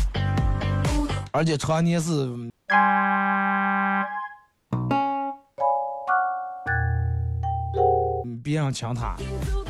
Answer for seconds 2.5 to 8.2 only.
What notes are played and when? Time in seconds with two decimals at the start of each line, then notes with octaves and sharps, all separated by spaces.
2.70 G3 G#5 C6 G#6
4.73 B1
4.91 C#4
5.58 C#5 D5 F5 G#5 B5
6.07 F#5 C#6 D6 F6 F#6
6.66 E2 A#2 G5 F#6 G#6 A6
7.43 G5
7.74 G4 G#4 A#4 C5 F#5 G5